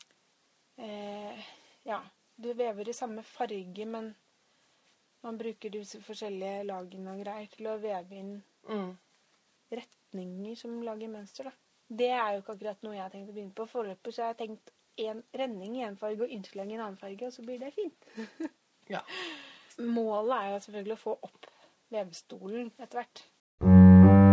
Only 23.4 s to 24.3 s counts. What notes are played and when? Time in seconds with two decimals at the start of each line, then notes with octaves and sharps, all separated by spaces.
23.63 F#2
24.02 G2